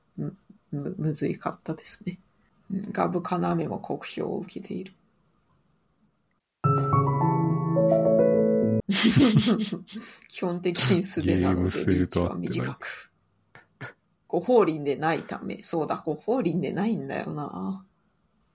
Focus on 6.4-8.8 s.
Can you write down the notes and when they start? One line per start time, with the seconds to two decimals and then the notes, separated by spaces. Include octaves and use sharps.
6.64 C#3 E6
6.78 E6
6.93 C#3 C#6
7.07 B5
7.20 E3 A5
7.49 E3
7.76 A3 C#5
7.91 E5
8.05 A3 C#5
8.19 B4
8.33 A3
8.62 A2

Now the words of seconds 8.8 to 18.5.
基本的に素手なのでリーチは短く。ご法輪でないため、そうだ、ご法輪でないんだよな。